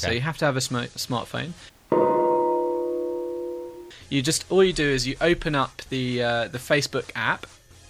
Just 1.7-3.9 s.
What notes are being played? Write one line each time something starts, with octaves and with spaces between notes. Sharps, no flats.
D#4 F4 B4 C#5 D#5 A#5